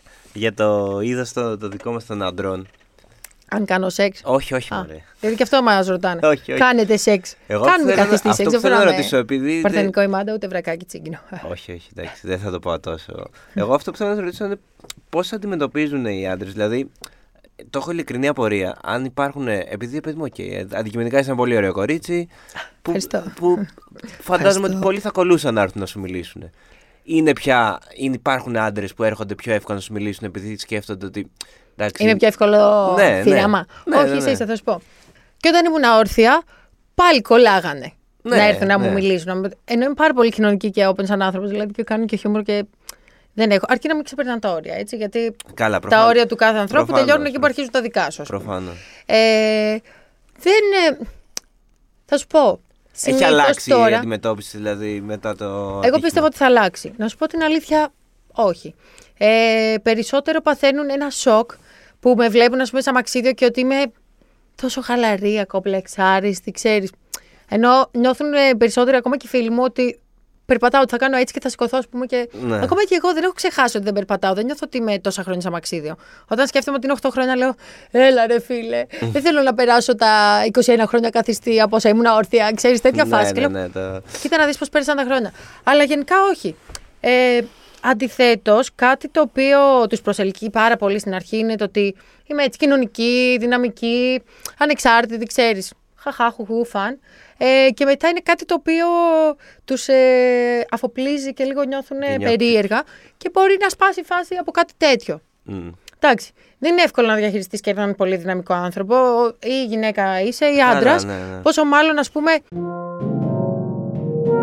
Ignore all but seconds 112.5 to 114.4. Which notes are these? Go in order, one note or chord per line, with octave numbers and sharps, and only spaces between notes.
F3 F4
C#3 E3 G3 A3 C4
A#2 F#3 D#4
D#3
F#3 A#3 B3 A#4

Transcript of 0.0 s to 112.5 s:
για το είδος το, το δικό μας των αντρών. Αν κάνω σεξ. Όχι, όχι, Α, μωρέ. γιατί και αυτό μας ρωτάνε. Όχι, όχι. Κάνετε σεξ. Εγώ Κάνουμε θέλω να- καθιστή αυτό σεξ. που Δεν θέλω να φοράμε ρωτήσω, επειδή Παρθενικό ιμάντα, ούτε βρακάκι τσίγκινο. όχι, όχι, εντάξει, δεν θα το πω τόσο. Εγώ αυτό που θέλω να σε ρωτήσω είναι πώς αντιμετωπίζουν οι άντρες. Δηλαδή, το έχω ειλικρινή απορία. Αν υπάρχουν. Επειδή, παιδί μου, οκ, αντικειμενικά είσαι ένα πολύ ωραίο κορίτσι. Που, Ευχαριστώ. που φαντάζομαι ότι πολλοί θα κολλούσαν να έρθουν να σου μιλήσουν. Είναι πια. Είναι, υπάρχουν άντρες που έρχονται πιο εύκολα να σου μιλήσουν επειδή σκέφτονται ότι. Εντάξει, Είναι πιο εύκολο Ναι, ναι. θύραμα. Ναι, Όχι, ναι, ναι. εσύ θα σου πω. Και όταν ήμουν όρθια, πάλι κολλάγανε. Ναι, να έρθουν να ναι. μου μιλήσουν. Να μου- Ενώ είμαι πάρα πολύ κοινωνική και open σαν άνθρωπος, δηλαδή και κάνω και χιούμορ και. Δεν έχω. Αρκεί να μην ξεπερνάνε τα όρια, έτσι. Γιατί Καλά, τα προφανώς. όρια του κάθε ανθρώπου Προφανώς, τελειώνουν εκεί ναι. που αρχίζουν τα δικά σου. ας πούμε. Προφανώς. Ε, δεν. ε, θα σου πω. Έχει συνήθως αλλάξει η τώρα, αντιμετώπιση δηλαδή μετά το. Εγώ ατύχημα. πιστεύω ότι θα αλλάξει. Να σου πω την αλήθεια, όχι. Ε, περισσότερο παθαίνουν ένα σοκ που με βλέπουν, ας πούμε, σαν μαξίδιο και ότι είμαι τόσο χαλαρή, ακομπλεξάριστη, ξέρεις. Ενώ νιώθουν ε, περισσότερο ακόμα και οι φίλοι μου ότι περπατάω, ότι θα κάνω έτσι και θα σηκωθώ, ας πούμε. Και... Ναι. Ακόμα και εγώ δεν έχω ξεχάσει ότι δεν περπατάω. Δεν νιώθω ότι είμαι τόσα χρόνια σαν μαξίδιο. Όταν σκέφτομαι ότι είναι 8 χρόνια, λέω Έλα ρε φίλε, δεν θέλω να περάσω τα 21 χρόνια καθιστή από όσα ήμουν όρθια. Ξέρεις τέτοια Ναι, φάση. Και ναι, λέω, ναι, το... Κοίτα να δεις πώς πέρασαν τα χρόνια. Αλλά γενικά όχι. Ε, Αντιθέτως, κάτι το οποίο τους προσελκύει πάρα πολύ στην αρχή είναι το ότι είμαι έτσι κοινωνική, δυναμική, ανεξάρτητη, ξέρεις. Χαχά, χουχού, φαν. Ε, και μετά είναι κάτι το οποίο τους ε, αφοπλίζει και λίγο νιώθουν Και νιώθουν. περίεργα και μπορεί να σπάσει η φάση από κάτι τέτοιο. Μμ. Εντάξει, δεν είναι εύκολο να διαχειριστείς και έναν πολύ δυναμικό άνθρωπο. Ή γυναίκα είσαι ή Καλά, άντρας. ναι, ναι. Πόσο μάλλον, ας πούμε,